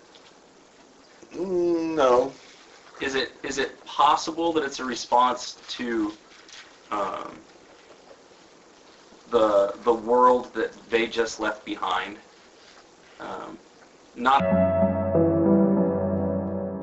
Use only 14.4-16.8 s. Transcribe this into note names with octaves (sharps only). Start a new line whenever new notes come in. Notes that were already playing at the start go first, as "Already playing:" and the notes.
Already playing: F#2 E5
F#2
F#2
E3
G3
F#2